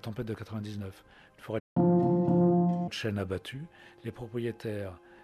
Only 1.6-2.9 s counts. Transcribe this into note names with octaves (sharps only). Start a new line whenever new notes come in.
F3
F3
F3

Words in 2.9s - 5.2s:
de chênes abattue. Les propriétaires